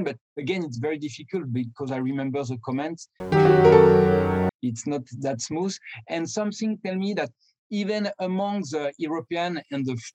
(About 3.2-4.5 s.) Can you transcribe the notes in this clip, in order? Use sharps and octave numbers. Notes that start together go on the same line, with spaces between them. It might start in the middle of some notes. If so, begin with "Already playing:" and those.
Already playing: F#2
D#3 F#3 G4
F#4
F#2
A#4
A4